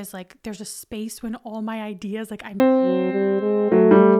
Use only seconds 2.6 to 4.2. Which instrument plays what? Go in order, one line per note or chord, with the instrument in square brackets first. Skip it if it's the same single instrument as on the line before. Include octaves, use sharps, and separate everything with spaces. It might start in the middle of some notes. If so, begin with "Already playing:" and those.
Already playing: [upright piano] C4
[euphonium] F#3
G3
G#3
[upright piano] F#3 [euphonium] A3
[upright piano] G3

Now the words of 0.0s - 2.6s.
as like there's a space when all my ideas, like I'm